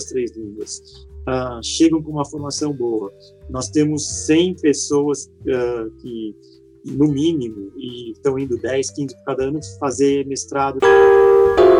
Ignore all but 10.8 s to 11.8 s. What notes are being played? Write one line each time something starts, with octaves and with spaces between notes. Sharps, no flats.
G4 A#4 B5 G#6
F4 F#4 G#4 C5 E5